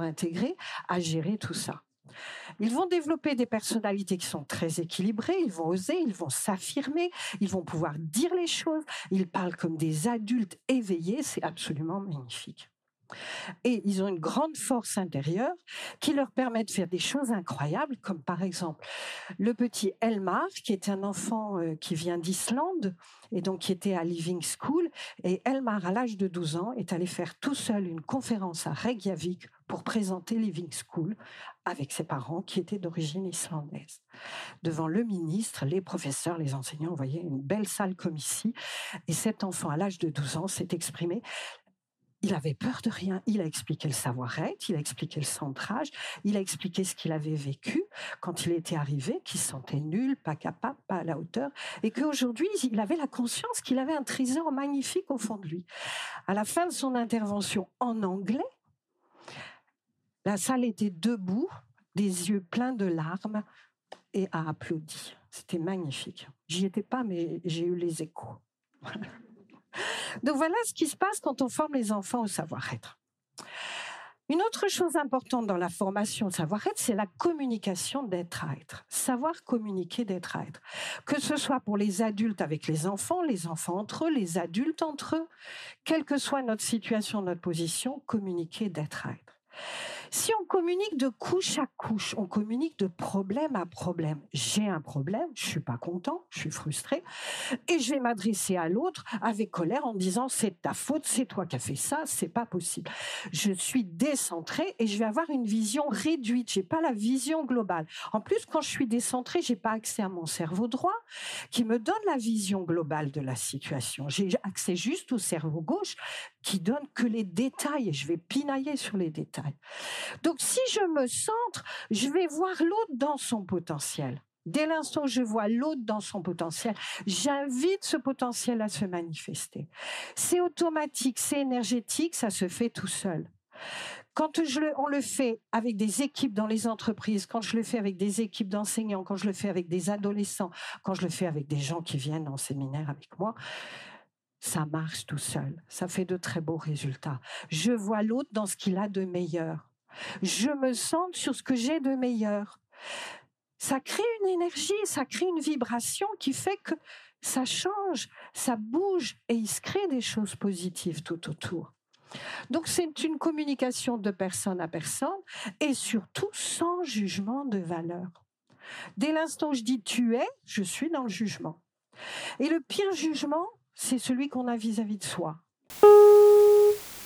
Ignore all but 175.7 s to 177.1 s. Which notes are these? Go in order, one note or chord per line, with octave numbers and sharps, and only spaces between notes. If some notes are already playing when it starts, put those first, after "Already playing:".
G#4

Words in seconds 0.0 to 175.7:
intégré, à gérer tout ça. Ils vont développer des personnalités qui sont très équilibrées, ils vont oser, ils vont s'affirmer, ils vont pouvoir dire les choses, ils parlent comme des adultes éveillés, c'est absolument magnifique. Et ils ont une grande force intérieure qui leur permet de faire des choses incroyables, comme par exemple le petit Elmar, qui est un enfant euh, qui vient d'Islande et donc qui était à Living School. Et Elmar, à l'âge de 12 ans, est allé faire tout seul une conférence à Reykjavik pour présenter Living School avec ses parents qui étaient d'origine islandaise. Devant le ministre, les professeurs, les enseignants, vous voyez, une belle salle comme ici. Et cet enfant, à l'âge de 12 ans, s'est exprimé il avait peur de rien. Il a expliqué le savoir-être, il a expliqué le centrage, il a expliqué ce qu'il avait vécu quand il était arrivé, qu'il se sentait nul, pas capable, pas à la hauteur, et qu'aujourd'hui, il avait la conscience qu'il avait un trésor magnifique au fond de lui. À la fin de son intervention en anglais, la salle était debout, des yeux pleins de larmes, et a applaudi. C'était magnifique. J'y étais pas, mais j'ai eu les échos. Donc voilà ce qui se passe quand on forme les enfants au savoir-être. Une autre chose importante dans la formation savoir-être, c'est la communication d'être à être. Savoir communiquer d'être à être. Que ce soit pour les adultes avec les enfants, les enfants entre eux, les adultes entre eux, quelle que soit notre situation, notre position, communiquer d'être à être. Si on communique de couche à couche, on communique de problème à problème. J'ai un problème, je suis pas content, je suis frustré, et je vais m'adresser à l'autre avec colère en disant c'est ta faute, c'est toi qui as fait ça, c'est pas possible. Je suis décentré et je vais avoir une vision réduite. J'ai pas la vision globale. En plus, quand je suis décentré, j'ai pas accès à mon cerveau droit qui me donne la vision globale de la situation. J'ai accès juste au cerveau gauche qui donne que les détails et je vais pinailler sur les détails. Donc si je me centre, je vais voir l'autre dans son potentiel. Dès l'instant où je vois l'autre dans son potentiel, j'invite ce potentiel à se manifester. C'est automatique, c'est énergétique, ça se fait tout seul. Quand je le, on le fait avec des équipes dans les entreprises, quand je le fais avec des équipes d'enseignants, quand je le fais avec des adolescents, quand je le fais avec des gens qui viennent en séminaire avec moi, ça marche tout seul. Ça fait de très beaux résultats. Je vois l'autre dans ce qu'il a de meilleur. Je me sens sur ce que j'ai de meilleur. Ça crée une énergie, ça crée une vibration qui fait que ça change, ça bouge et il se crée des choses positives tout autour. Donc c'est une communication de personne à personne et surtout sans jugement de valeur. Dès l'instant où je dis tu es, je suis dans le jugement. Et le pire jugement, c'est celui qu'on a vis-à-vis de soi.